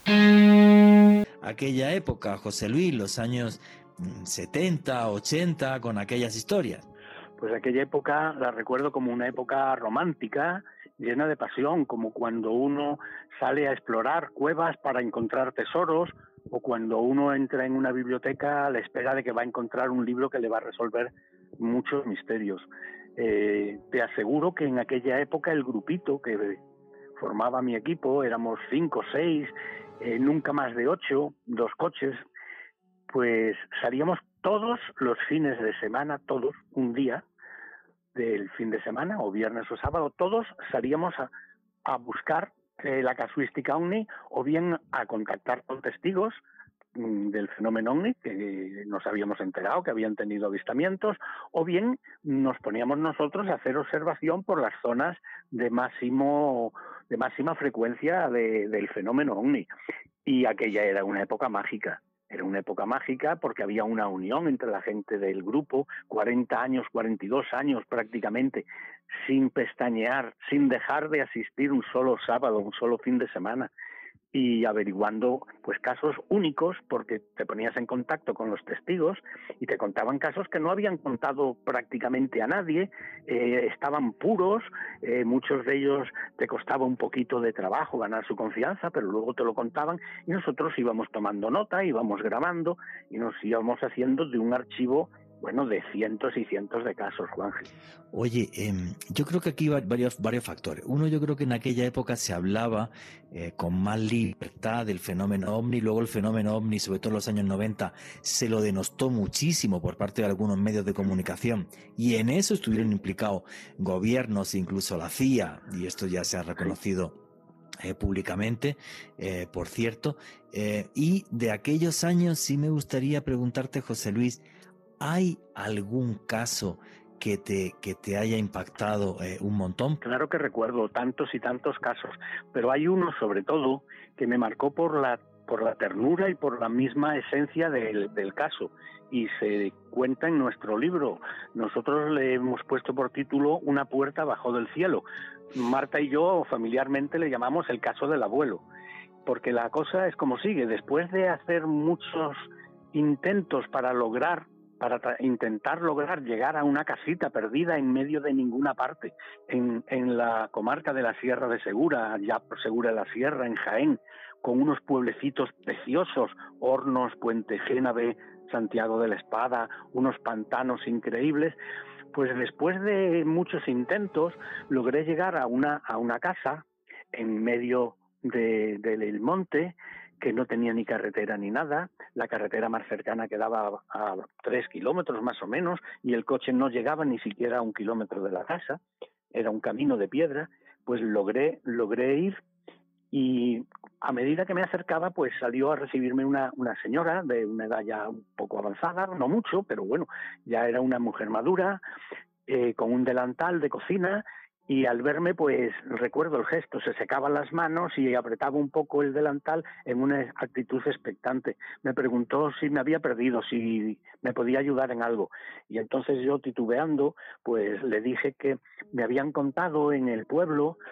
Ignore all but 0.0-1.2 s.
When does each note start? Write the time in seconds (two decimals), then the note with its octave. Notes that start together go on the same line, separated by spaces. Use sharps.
0.08 G#3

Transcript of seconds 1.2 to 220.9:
aquella época, José Luis, los años 70, mm, 80, con aquellas historias? Pues aquella época la recuerdo como una época romántica, llena de pasión, como cuando uno sale a explorar cuevas para encontrar tesoros, o cuando uno entra en una biblioteca a la espera de que va a encontrar un libro que le va a resolver muchos misterios. Eh, te aseguro que en aquella época el grupito que formaba mi equipo, éramos cinco, seis, eh, nunca más de ocho, dos coches, pues salíamos todos los fines de semana, todos, un día del fin de semana, o viernes o sábado, todos salíamos a buscar eh, la casuística OVNI o bien a contactar con testigos mm, del fenómeno OVNI que nos habíamos enterado que habían tenido avistamientos o bien nos poníamos nosotros a hacer observación por las zonas de máximo de máxima frecuencia del fenómeno OVNI. Y aquella era una época mágica era una época mágica porque había una unión entre la gente del grupo, 40 años, 42 años prácticamente, sin pestañear, sin dejar de asistir un solo sábado, un solo fin de semana y averiguando pues casos únicos porque te ponías en contacto con los testigos y te contaban casos que no habían contado prácticamente a nadie, eh, estaban puros, eh, muchos de ellos te costaba un poquito de trabajo ganar su confianza, pero luego te lo contaban y nosotros íbamos tomando nota, íbamos grabando y nos íbamos haciendo de un archivo bueno, de cientos y cientos de casos, Juan. Oye, em, yo creo que aquí hay varios, varios factores. Uno, yo creo que en aquella época se hablaba eh, con más libertad del fenómeno ovni, luego el fenómeno ovni, sobre todo en los años 90, se lo denostó muchísimo por parte de algunos medios de comunicación y en eso estuvieron implicados gobiernos, incluso la CIA, y esto ya se ha reconocido. Eh, públicamente, eh, por cierto, y de aquellos años sí me gustaría preguntarte, José Luis, ¿Hay algún caso que te, que te haya impactado eh, un montón? Claro que recuerdo tantos y tantos casos, pero hay uno sobre todo que me marcó por la, por la ternura y por la misma esencia del, del caso y se cuenta en nuestro libro. Nosotros le hemos puesto por título Una puerta bajo del cielo. Marta y yo familiarmente le llamamos el caso del abuelo, porque la cosa es como sigue. Después de hacer muchos intentos para lograr para intentar lograr llegar a una casita perdida en medio de ninguna parte, en, en la comarca de la Sierra de Segura, ya por Segura de la Sierra, en Jaén, con unos pueblecitos preciosos, Hornos, Puente Génave, Santiago de la Espada, unos pantanos increíbles, pues después de muchos intentos logré llegar a una, a una casa en medio de, del monte que no tenía ni carretera ni nada, la carretera más cercana quedaba a tres kilómetros más o menos y el coche no llegaba ni siquiera a un kilómetro de la casa, era un camino de piedra, pues logré, logré ir y a medida que me acercaba, pues salió a recibirme una, una señora de una edad ya un poco avanzada, no mucho, pero bueno, ya era una mujer madura, eh, con un delantal de cocina y al verme, pues recuerdo el gesto, se secaban las manos y apretaba un poco el delantal en una actitud expectante. Me preguntó si me había perdido, si me podía ayudar en algo. Y entonces yo, titubeando, pues le dije que me habían contado en el pueblo